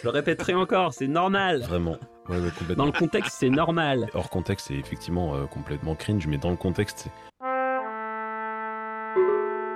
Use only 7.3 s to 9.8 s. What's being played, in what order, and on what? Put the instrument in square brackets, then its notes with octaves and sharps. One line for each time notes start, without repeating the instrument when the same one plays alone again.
[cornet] C4
A3
[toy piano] F#4
G#4